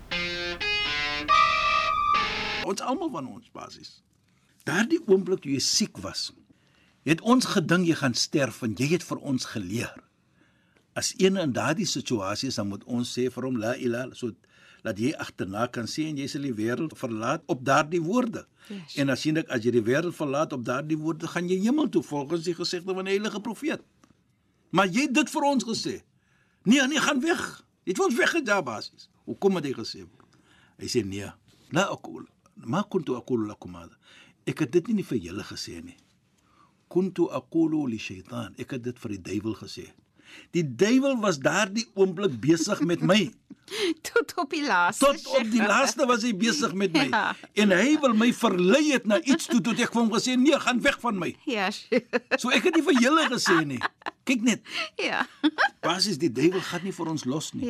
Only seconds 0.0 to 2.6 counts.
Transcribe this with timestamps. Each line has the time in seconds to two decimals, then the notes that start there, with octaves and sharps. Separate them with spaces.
0.12 F3
0.62 G#4
0.86 D3
1.29 D#5 E5 D6 D#6
2.15 G#3 A4